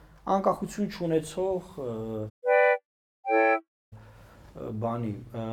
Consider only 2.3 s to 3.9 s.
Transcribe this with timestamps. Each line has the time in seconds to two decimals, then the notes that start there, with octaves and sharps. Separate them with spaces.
2.45 B4 D5 G5
3.25 E4 A4 C#5 G5